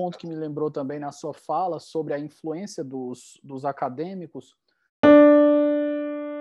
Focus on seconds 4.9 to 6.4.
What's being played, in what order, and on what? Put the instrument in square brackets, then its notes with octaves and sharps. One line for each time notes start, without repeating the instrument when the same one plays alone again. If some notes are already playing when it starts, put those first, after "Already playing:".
[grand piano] D4